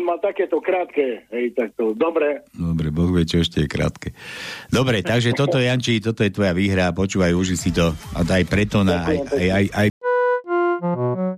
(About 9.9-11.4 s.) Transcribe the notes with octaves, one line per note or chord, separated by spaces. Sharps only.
B4
F4
F3
B2
F#3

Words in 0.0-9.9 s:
má takéto krátke, hej, tak to, dobre. Dobre, Boh vie, čo ešte je krátke. Dobre, takže toto, Janči, toto je tvoja výhra. Počúvaj, uži si to. A to aj pre to, na, aj, aj, aj, aj